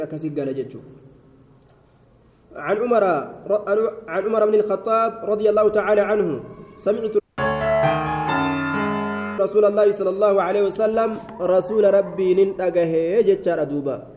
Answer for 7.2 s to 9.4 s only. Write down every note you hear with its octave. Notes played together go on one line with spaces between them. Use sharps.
D2 C#5
E5
D#3 G5
G#5
F#2 A5
G#3